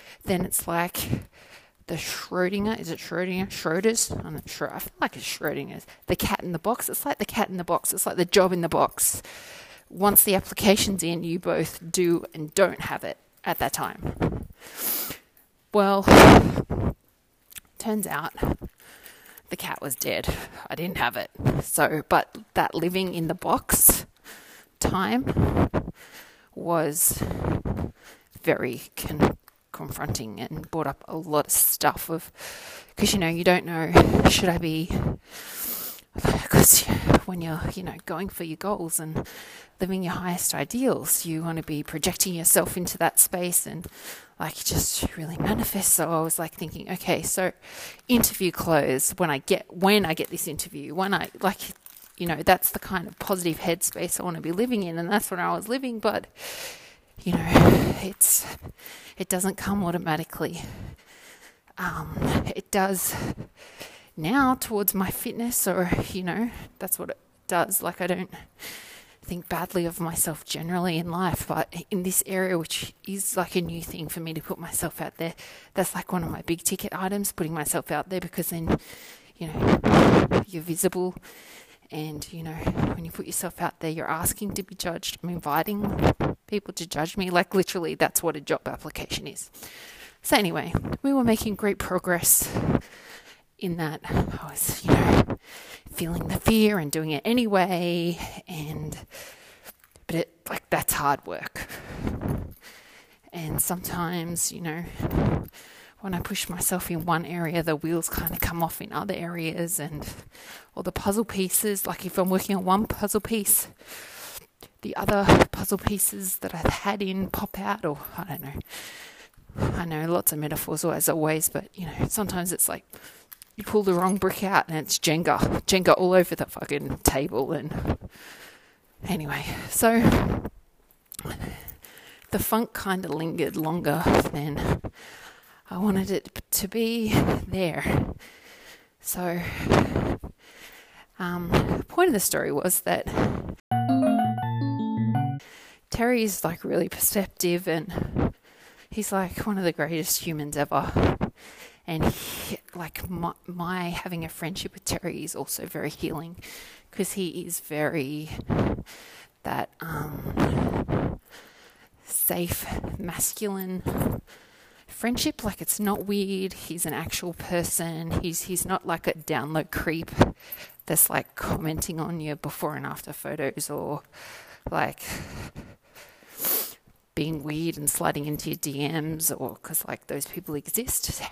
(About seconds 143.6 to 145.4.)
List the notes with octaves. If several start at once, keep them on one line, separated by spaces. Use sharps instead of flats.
A#2 F#5
C4 F5
D#5
A3 F5
F#5
A#2
F#5
A#2 A5
C#4
A3
A#2
C#3 F#5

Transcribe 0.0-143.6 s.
then it's like the Schrodinger, is it Schrodinger? Schroders? I'm not sure. I feel like it's Schrodinger's. The cat in the box. It's like the cat in the box. It's like the job in the box. Once the application's in, you both do and don't have it at that time. Well, turns out the cat was dead. I didn't have it. So, but that living in the box time was very con- confronting and brought up a lot of stuff of because you know you don't know should I be because when you're you know going for your goals and living your highest ideals you want to be projecting yourself into that space and like just really manifest so i was like thinking okay so interview close when i get when i get this interview when i like you know that's the kind of positive headspace i want to be living in and that's what i was living but you know it's it doesn't come automatically um, it does now towards my fitness, or, you know, that's what it does. Like, I don't think badly of myself generally in life, but in this area, which is like a new thing for me to put myself out there, that's like one of my big ticket items, putting myself out there because then, you know, you're visible. And, you know, when you put yourself out there, you're asking to be judged. I'm inviting people to judge me. Like, literally, that's what a job application is. So, anyway, we were making great progress in that I was, you know, feeling the fear and doing it anyway. And, but it, like, that's hard work. And sometimes, you know, when I push myself in one area, the wheels kind of come off in other areas, and all the puzzle pieces. Like if I'm working on one puzzle piece, the other puzzle pieces that I've had in pop out, or I don't know. I know lots of metaphors as always, but you know sometimes it's like you pull the wrong brick out and it's Jenga, Jenga all over the fucking table. And anyway, so the funk kind of lingered longer than I wanted it to be there. So, um, the point of the story was that